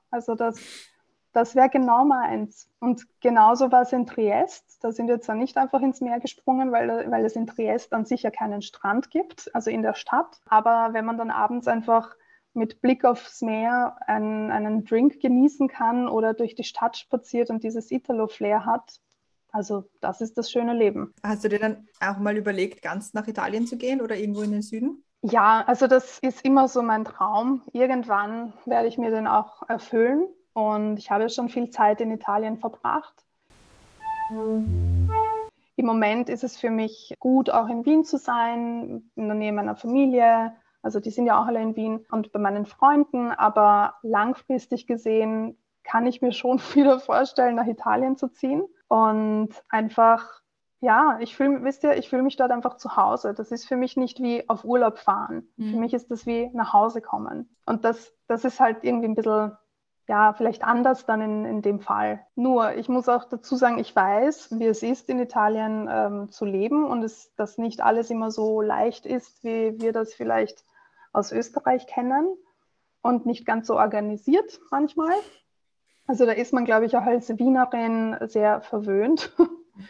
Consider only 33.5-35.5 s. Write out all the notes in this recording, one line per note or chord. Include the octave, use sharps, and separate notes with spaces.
A5
A3
F2
A4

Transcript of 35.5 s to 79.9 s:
Im Moment ist es für mich gut, auch in Wien zu sein, in der Nähe meiner Familie. Also die sind ja auch alle in Wien und bei meinen Freunden. Aber langfristig gesehen kann ich mir schon wieder vorstellen, nach Italien zu ziehen und einfach ja, ich fühle, wisst ihr, ich fühle mich dort einfach zu Hause. Das ist für mich nicht wie auf Urlaub fahren. Mhm. Für mich ist das wie nach Hause kommen. Und das, das ist halt irgendwie ein bisschen, ja, vielleicht anders dann in, in dem Fall. Nur, ich muss auch dazu sagen, ich weiß, wie es ist, in Italien ähm, zu leben und es, dass nicht alles immer so leicht ist, wie wir das vielleicht aus Österreich kennen und nicht ganz so organisiert manchmal. Also da ist man, glaube ich, auch als Wienerin sehr verwöhnt.